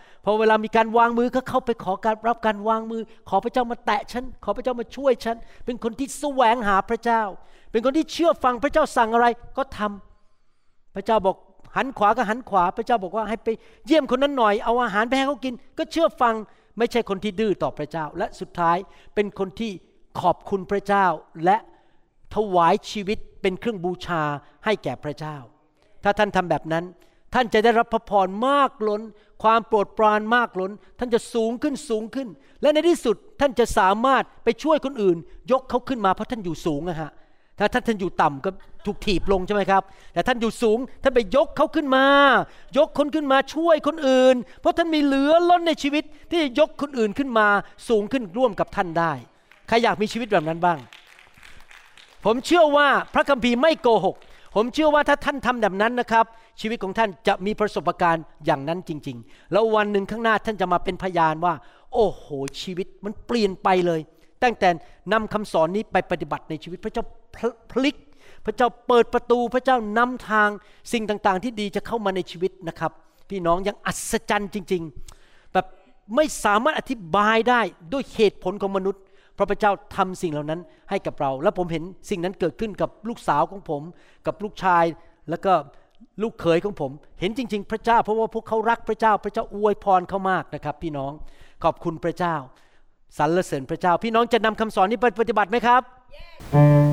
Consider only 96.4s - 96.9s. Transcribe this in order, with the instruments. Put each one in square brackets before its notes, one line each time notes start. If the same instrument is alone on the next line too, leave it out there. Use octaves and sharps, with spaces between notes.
[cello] D3